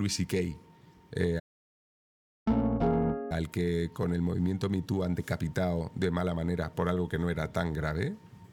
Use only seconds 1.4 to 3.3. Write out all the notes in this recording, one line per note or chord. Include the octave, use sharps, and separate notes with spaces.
A#1 A3 A#3 C#4
F1 E3 A#3 G#4 F5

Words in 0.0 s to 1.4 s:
Luis C.K., eh,